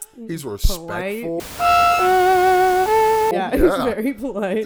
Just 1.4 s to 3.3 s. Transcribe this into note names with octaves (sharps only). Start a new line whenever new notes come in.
F5 E6
F#4
A4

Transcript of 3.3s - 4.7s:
Yeah, he's very polite.